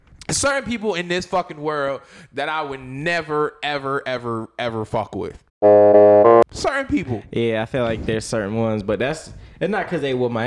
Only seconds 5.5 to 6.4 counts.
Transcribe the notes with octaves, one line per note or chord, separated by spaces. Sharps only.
G#2
G#2
A#2